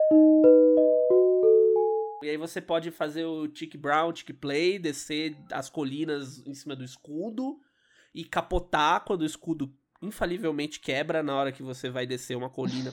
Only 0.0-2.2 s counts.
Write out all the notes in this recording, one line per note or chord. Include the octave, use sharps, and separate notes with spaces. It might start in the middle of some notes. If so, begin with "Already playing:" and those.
Already playing: D#5
D#4
B4
D#5
F#4
A4
G#5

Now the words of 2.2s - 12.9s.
e aí você pode fazer o Tick Brown, Tick Play, descer as colinas em cima do escudo e capotar quando o escudo infalivelmente quebra na hora que você vai descer uma colina